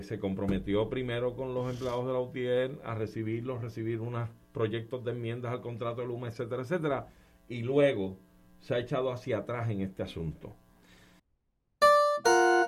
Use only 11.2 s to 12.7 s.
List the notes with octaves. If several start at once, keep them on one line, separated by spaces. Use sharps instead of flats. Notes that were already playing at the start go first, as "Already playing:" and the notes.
D5
F4 A#4 F#5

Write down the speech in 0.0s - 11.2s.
se comprometió primero con los empleados de la UTIER a recibirlos, recibir unos proyectos de enmiendas al contrato de Luma, etcétera, etcétera, y luego se ha echado hacia atrás en este asunto.